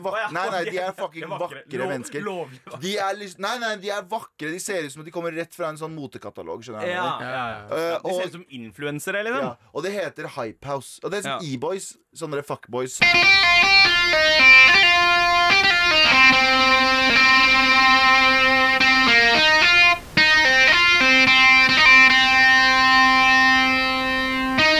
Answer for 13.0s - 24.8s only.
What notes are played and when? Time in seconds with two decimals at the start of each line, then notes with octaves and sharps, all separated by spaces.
13.03 F4
13.14 F4
13.23 G4
13.43 F4
13.64 G4
13.85 F4
14.13 D#4
14.39 C4
14.68 F4
14.75 G4
14.83 F4
15.50 G4
15.64 G4
15.70 F4
15.91 D#4
16.05 A#3
16.12 C4
16.33 C4
17.10 A#3
17.15 C4
18.80 C4
19.08 A#3
19.35 D#4
19.62 F4
20.18 D#4
20.45 C4
20.68 D#4
20.72 F4
21.01 C4
21.27 C4
21.69 C4
21.77 D#4
21.86 C4
22.10 C4
24.58 D#4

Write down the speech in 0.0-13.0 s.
vakre Nei, nei, de er fucking vakre, vakre. Mennesker. De er Nei, nei, de er vakre. De ser ut som at de kommer rett fra en sånn motekatalog. Skjønner jeg? Ja, ja, ja. Eh, De ser ut som influensere, liksom. ja, og det heter Hype House. Og det er sånn E-boys. Sånne fuckboys